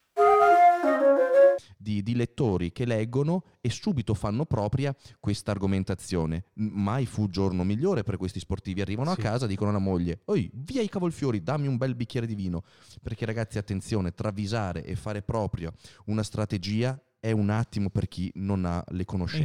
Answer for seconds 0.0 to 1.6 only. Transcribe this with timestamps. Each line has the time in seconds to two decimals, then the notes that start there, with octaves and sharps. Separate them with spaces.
0.17 G#4 F5
0.28 G5
0.39 F5
0.50 F4
0.83 C#4 D#5
0.94 C4
1.00 D#4 C#5
1.05 C#4
1.17 F4 C5
1.33 C#5
1.41 F4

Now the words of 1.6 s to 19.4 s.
di, di lettori che leggono e subito fanno propria questa argomentazione. Mai fu giorno migliore per questi sportivi. Arrivano Sì. a casa, dicono alla moglie, oi, via i cavolfiori, dammi un bel bicchiere di vino. Perché ragazzi, attenzione, travisare e fare proprio una strategia è un attimo per chi non ha le e conoscenze.